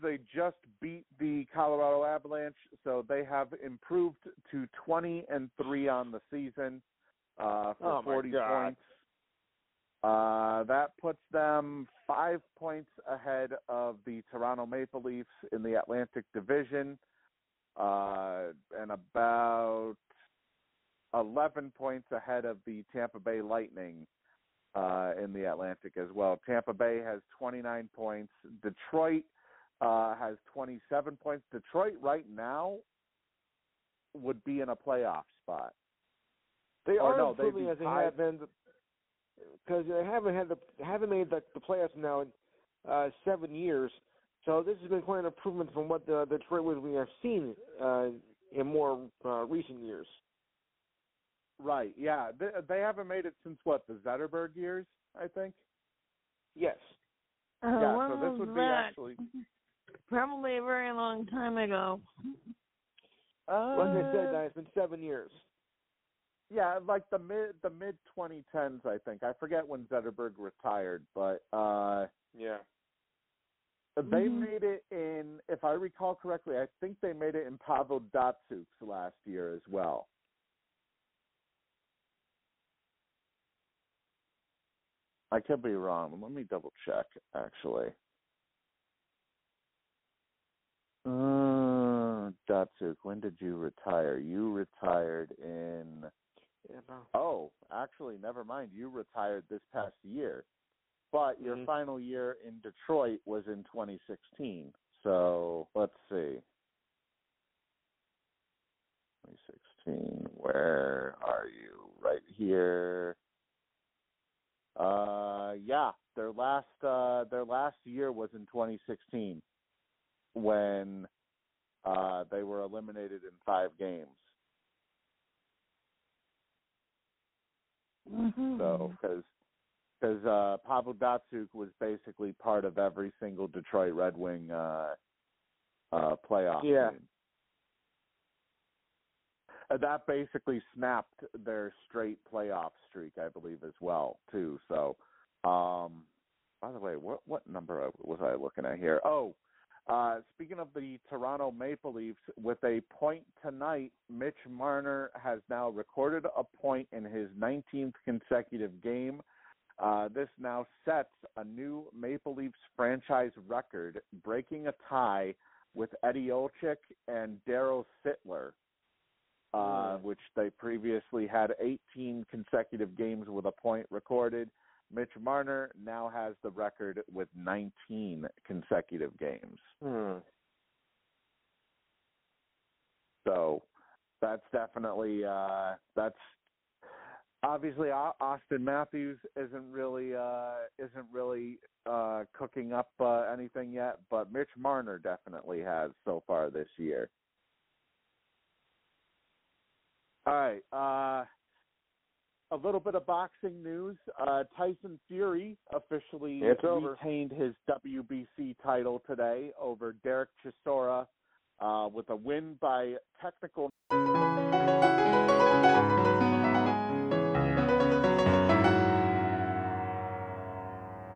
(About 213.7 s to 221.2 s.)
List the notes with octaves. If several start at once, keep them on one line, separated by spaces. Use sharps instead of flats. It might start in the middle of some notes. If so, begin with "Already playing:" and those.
C#3 B4 B5
B4 B5
E3 G#5
B4 B5
C#4
F#4 F#5
C#3
C#5
E4 F#4 F#5
G#4 G#5
G#3
B4 B5
C#4 C#5 C#6
B4 B5
G#5
C#3 B4 B5
F#4 F#5
G#5
G#2 B4 B5
B4 B5
F#3
B4 B5
B3
C#5
G#2 E5
F#5
G#3 G#4 G#5
C#3
E3 C#5
C#2
B3 C#5
B4
C#3 C#5
B4
F#3 C#5
C#5
F#2
C#5
G#2 E4 E5
F#4 F#5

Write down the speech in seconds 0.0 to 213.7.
they just beat the Colorado Avalanche, so they have improved to twenty and three on the season uh, for Oh, forty God. points. Uh, that puts them five points ahead of the Toronto Maple Leafs in the Atlantic Division, uh, and about eleven points ahead of the Tampa Bay Lightning uh, in the Atlantic as well. Tampa Bay has 29 points. Detroit uh, has 27 points. Detroit right now would be in a playoff spot. They Or are no, improving as they have been, because they haven't had the haven't made the, the playoffs now in uh, seven years. So this has been quite an improvement from what the, Detroit Red Wings have seen uh, in more uh, recent years. Right. Yeah. They, they haven't made it since what the Zetterberg years, I think. Yes. Oh, yeah. when So this would be actually. Probably a very long time ago. Uh, Like I said, uh, it's been seven years. Yeah, like the mid the mid 2010s, I think. I forget when Zetterberg retired, but uh Yeah. They Mhm. made it in, if I recall correctly, I think they made it in Pavel Datsyuk's last year as well. I could be wrong. Let me double check, actually. Uh, Datsyuk, when did you retire? You retired in, Yeah. No. oh, actually, never mind. You retired this past year. But your Mhm. final year in Detroit was in 2016. So let's see. 2016. Where are you? Right here. Uh, yeah, their last uh, their last year was in 2016 when uh, they were eliminated in five games. Mhm. So because because uh, Pavel Datsyuk was basically part of every single Detroit Red Wing uh, uh, playoff Yeah. team. And that basically snapped their straight playoff streak, I believe, as well, too. So, um, by the way, what what number was I looking at here? Oh, uh, speaking of the Toronto Maple Leafs, with a point tonight, Mitch Marner has now recorded a point in his 19th consecutive game. Uh, this now sets a new Maple Leafs franchise record, breaking a tie with Eddie Olczyk and Daryl Sittler, uh, which they previously had 18 consecutive games with a point recorded. Mitch Marner now has the record with 19 consecutive games. Hmm. So that's definitely uh, that's obviously Auston Matthews isn't really uh, isn't really uh, cooking up uh, anything yet, but Mitch Marner definitely has so far this year. All right, uh, a little bit of boxing news. Uh, Tyson Fury officially It's over. retained his WBC title today over Derek Chisora uh, with a win by technical